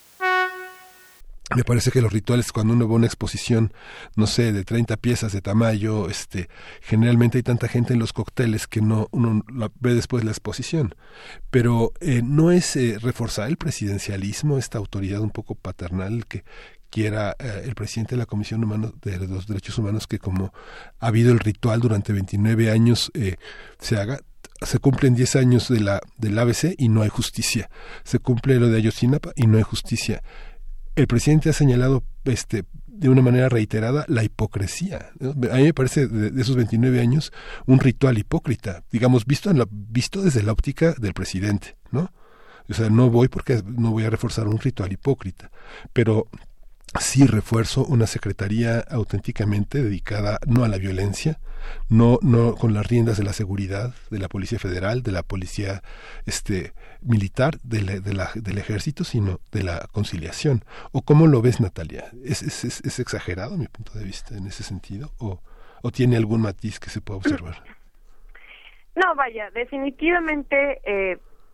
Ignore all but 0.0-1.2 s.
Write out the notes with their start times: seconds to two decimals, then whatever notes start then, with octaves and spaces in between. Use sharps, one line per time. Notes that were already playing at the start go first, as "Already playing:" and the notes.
0.22 F#4